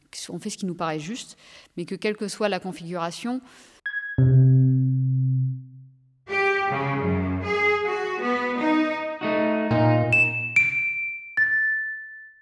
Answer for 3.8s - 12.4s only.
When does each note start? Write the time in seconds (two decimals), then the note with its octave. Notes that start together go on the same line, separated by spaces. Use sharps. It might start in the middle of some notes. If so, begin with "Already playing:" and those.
3.86 G#6
4.18 C3
6.29 G4
6.70 C#3
7.00 F#2
7.44 G#4
7.86 F#4
8.20 B3
8.59 D#4
9.21 A3 D#4 F#4
9.71 A#2 D#4
10.13 E7
10.56 D7
11.37 A6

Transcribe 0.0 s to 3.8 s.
on, fait ce qui nous paraît juste, mais que quelle que soit la configuration,